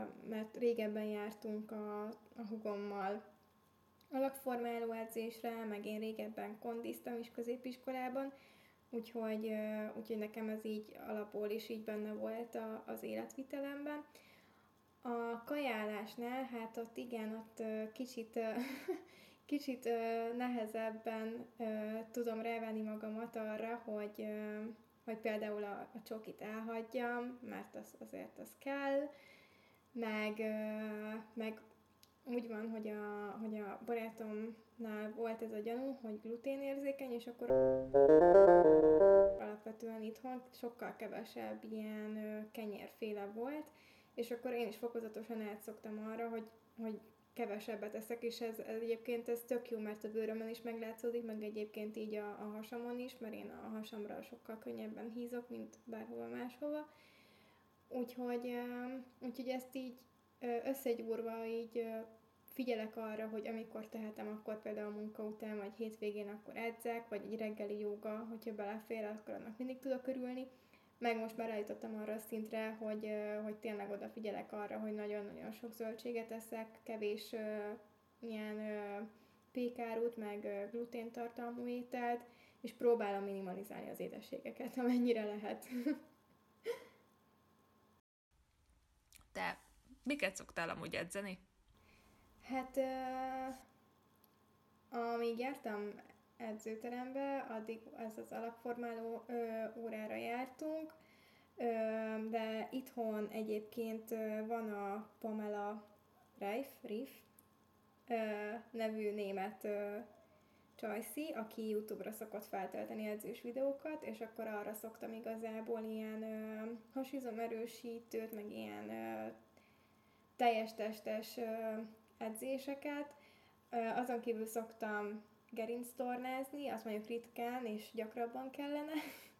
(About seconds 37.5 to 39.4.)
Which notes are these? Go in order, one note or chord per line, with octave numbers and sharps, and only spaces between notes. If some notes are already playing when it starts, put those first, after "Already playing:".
Already playing: C3
C#3
D#3
F3
G3
F3
D#3
D#3
G3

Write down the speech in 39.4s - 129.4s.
alapvetően itthon sokkal kevesebb ilyen kenyérféle volt, és akkor én is fokozatosan átszoktam arra, hogy, hogy kevesebbet eszek, és ez, ez egyébként ez tök jó, mert a bőrömön is meglátszódik, meg egyébként így a, a hasamon is, mert én a hasamra sokkal könnyebben hízok, mint bárhova máshova. Úgyhogy, úgyhogy ezt így összegyúrva így figyelek arra, hogy amikor tehetem, akkor például munka után, vagy hétvégén akkor edzek, vagy egy reggeli joga, hogyha belefér, akkor annak mindig tudok örülni. Meg most már eljutottam arra a szintre, hogy, hogy tényleg odafigyelek arra, hogy nagyon-nagyon sok zöldséget eszek, kevés ilyen pékárút, meg gluténtartalmú ételt, és próbálom minimalizálni az édességeket, amennyire lehet. Te miket szoktál amúgy edzeni? Hát, uh, amíg jártam edzőterembe, addig ez az alapformáló ö, órára jártunk, ö, de itthon egyébként ö, van a Pamela Reif, Riff ö, nevű német ö, Csajci, aki YouTube-ra szokott feltölteni edzős videókat, és akkor arra szoktam igazából ilyen ö, hasizomerősítőt, meg ilyen ö, teljes testes ö, edzéseket. Azon kívül szoktam gerinctornázni, azt mondjuk ritkán és gyakrabban kellene,